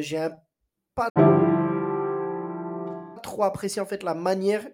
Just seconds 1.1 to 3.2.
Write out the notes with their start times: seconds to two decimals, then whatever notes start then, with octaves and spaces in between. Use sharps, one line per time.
1.16 D3 F3 G3 E4 G4